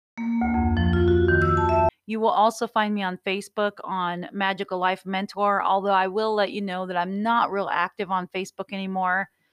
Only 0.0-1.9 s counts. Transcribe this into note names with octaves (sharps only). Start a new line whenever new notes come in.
A#3
D2
F2
F3
F4
F#4
D#3
E6
A5
E5